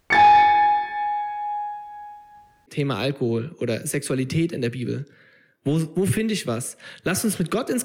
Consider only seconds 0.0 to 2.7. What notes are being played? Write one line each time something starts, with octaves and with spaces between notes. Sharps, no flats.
G#5 A6 C#7